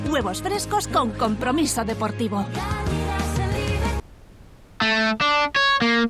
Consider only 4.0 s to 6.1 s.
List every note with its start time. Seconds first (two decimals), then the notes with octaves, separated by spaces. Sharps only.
4.82 A3
5.21 D4
5.56 C#5
5.82 A#3